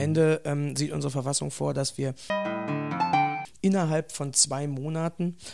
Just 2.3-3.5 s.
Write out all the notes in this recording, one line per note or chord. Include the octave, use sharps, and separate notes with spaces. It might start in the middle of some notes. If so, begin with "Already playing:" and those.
Already playing: G3 D#5
A2
D3
F2
A5
D3 G5